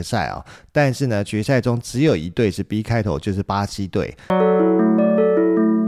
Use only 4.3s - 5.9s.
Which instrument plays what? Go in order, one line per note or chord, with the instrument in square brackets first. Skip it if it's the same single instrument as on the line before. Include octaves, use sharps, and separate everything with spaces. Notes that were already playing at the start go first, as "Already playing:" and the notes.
Already playing: [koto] F#3 [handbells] D5
[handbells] A4
E4
A3
D5
A4
E4
A3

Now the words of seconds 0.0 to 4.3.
赛啊，但是呢，决赛中只有一队是 B 开头，就是巴西队。